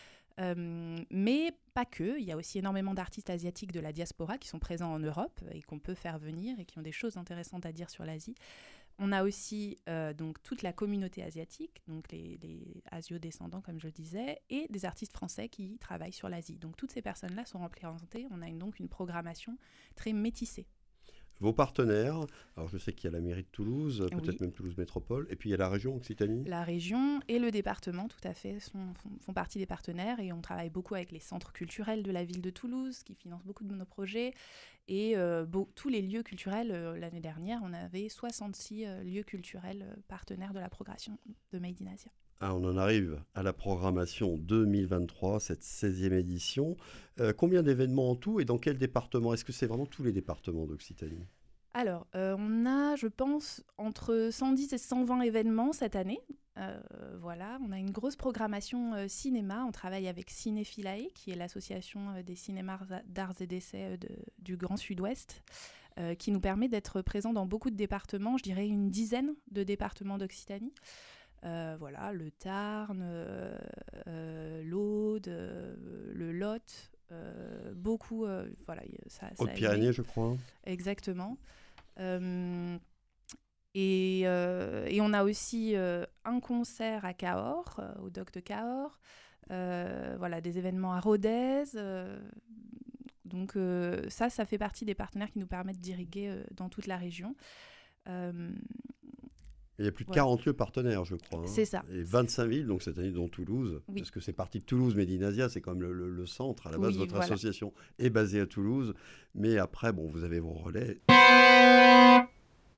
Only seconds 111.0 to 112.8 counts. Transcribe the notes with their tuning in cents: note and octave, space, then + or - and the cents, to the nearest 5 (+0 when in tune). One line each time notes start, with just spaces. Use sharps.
B3 +0 C5 +0